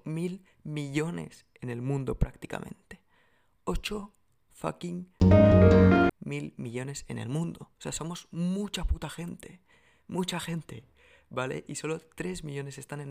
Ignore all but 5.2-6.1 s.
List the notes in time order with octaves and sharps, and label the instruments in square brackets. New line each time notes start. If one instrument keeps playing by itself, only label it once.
[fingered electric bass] F#2
[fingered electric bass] G#2 [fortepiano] D#4
[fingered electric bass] F#2
[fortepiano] A#3
[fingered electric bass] F#2
[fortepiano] F4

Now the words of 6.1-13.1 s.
mil millones en el mundo. O sea, somos mucha puta gente. Mucha gente. ¿Vale? Y solo 3 millones están en